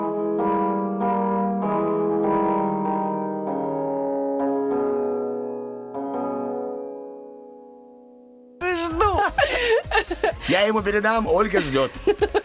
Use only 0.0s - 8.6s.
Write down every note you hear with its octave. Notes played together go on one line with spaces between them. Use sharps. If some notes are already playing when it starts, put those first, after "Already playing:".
Already playing: E3 G#3
G3 A#3
G3 A#3
E3 G#3
D#3 G3
D#3
D#3
C#3
C#3
B2
C#3
B2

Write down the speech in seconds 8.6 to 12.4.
же жду. Я ему передам, Ольга ждет.